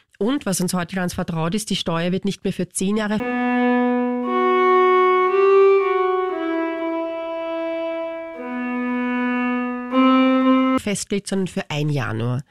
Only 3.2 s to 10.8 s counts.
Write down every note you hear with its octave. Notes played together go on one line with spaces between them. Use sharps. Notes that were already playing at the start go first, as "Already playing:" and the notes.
Already playing: B3
F#4
G4
F#4
E4
E4
B3
C4
C4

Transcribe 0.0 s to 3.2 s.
Und was uns heute ganz vertraut ist, die Steuer wird nicht mehr für zehn Jahre